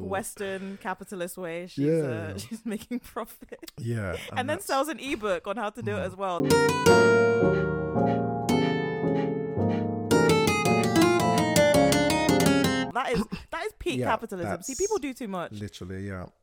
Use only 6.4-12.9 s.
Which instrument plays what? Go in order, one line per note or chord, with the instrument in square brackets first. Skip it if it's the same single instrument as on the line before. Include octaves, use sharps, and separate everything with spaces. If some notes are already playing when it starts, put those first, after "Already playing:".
Already playing: [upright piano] D3 G3 C4
[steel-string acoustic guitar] A#4
B4
[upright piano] A2 F#3 A#3 C#4 F4 [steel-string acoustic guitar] A#4
[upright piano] D#2 D#3 F#3
A#2 F3 G#3 C#4
[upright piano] C#3 E3 G3 B3 [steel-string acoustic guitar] A4
[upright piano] C3 E3 G#3 C#4
G#2 F3 A#3 D#4
[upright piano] C3 E3 A3 D4 F#4 [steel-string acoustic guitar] A#4
[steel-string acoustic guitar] A4
G#4
[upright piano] A#2 F#3 A3 [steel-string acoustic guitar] G#4
[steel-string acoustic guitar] G4
E4
F4
[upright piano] A#2 F3 A3 [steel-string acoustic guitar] E4
[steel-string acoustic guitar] D#4
D4
[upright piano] C#2 C#3 F3 [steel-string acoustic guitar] C#4
[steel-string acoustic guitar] D4
D#4
[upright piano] C3 F3 G#3 [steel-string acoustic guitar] D4
[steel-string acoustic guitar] D4
C#4
C4